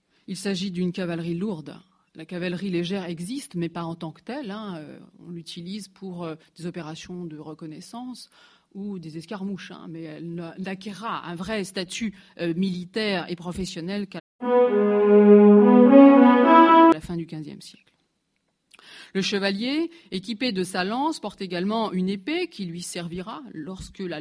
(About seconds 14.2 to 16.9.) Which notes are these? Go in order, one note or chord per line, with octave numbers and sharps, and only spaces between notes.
B3
G#3
B3
C#4
B3
E4